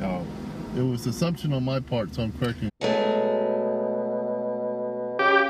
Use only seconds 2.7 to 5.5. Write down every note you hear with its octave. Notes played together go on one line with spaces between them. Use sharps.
B2 F#3 G#3 A3
C#3 G4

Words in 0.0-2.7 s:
Oh. it was assumption on my part, so I'm correcting